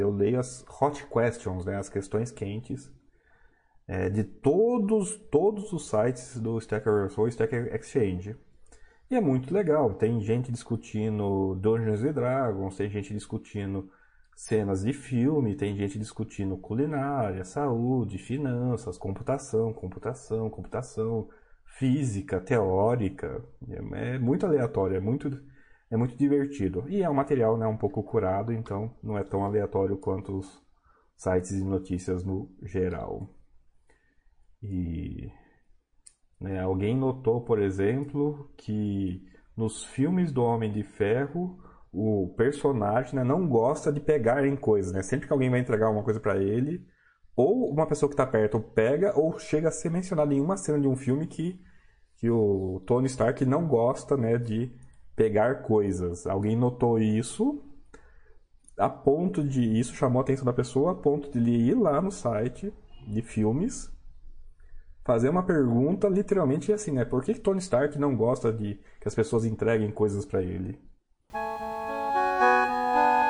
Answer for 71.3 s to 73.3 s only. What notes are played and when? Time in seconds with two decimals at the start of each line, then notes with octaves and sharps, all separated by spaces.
71.34 A3 G#5
71.60 A3
71.88 C#4
72.15 F#4
72.41 B3 G#5
72.68 B3
72.94 D4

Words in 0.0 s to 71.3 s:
Eu leio as hot questions, né, as questões quentes é, de todos, todos os sites do Stack Overflow e Stack Exchange. E é muito legal. Tem gente discutindo Dungeons Dragons, tem gente discutindo cenas de filme, tem gente discutindo culinária, saúde, finanças, computação, computação, computação, física, teórica. É, é muito aleatório, é muito, é muito divertido. E é um material né, um pouco curado, então não é tão aleatório quanto os sites de notícias no geral. E né, alguém notou, por exemplo, que nos filmes do Homem de Ferro o personagem né, não gosta de pegar em coisas, né? Sempre que alguém vai entregar uma coisa para ele, ou uma pessoa que está perto pega, ou chega a ser mencionado em uma cena de um filme que, que o Tony Stark não gosta né, de pegar coisas. Alguém notou isso, a ponto de. Isso chamou a atenção da pessoa, a ponto de ele ir lá no site de filmes, fazer uma pergunta, literalmente assim, né? Por que Tony Stark não gosta de que as pessoas entreguem coisas para ele?